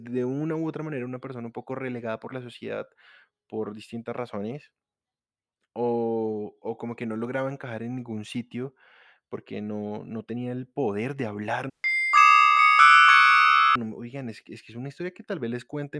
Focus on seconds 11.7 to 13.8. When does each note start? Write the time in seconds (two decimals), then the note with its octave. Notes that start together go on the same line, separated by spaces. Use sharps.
11.84 C7
12.13 D6 D#6 G#6 C#7 E7
12.57 D#6 C#7
12.79 D6 E6 F#6 D7
13.08 C#6 G#6 C#7 D7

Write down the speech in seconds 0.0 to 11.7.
de una u otra manera, una persona un poco relegada por la sociedad por distintas razones o, o como que no lograba encajar en ningún sitio porque no, no tenía el poder de hablar.